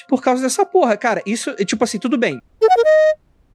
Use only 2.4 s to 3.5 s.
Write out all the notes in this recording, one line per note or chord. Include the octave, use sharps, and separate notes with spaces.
A4
F#5
A#4
D#5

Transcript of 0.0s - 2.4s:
por causa dessa porra. Cara, isso, tipo assim, tudo bem.